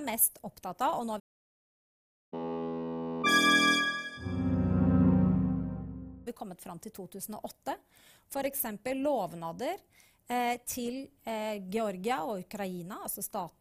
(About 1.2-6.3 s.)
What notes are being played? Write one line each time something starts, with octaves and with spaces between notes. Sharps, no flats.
E2
E1 D6 G#6
C2 F#2 A2 D#3 B3 C4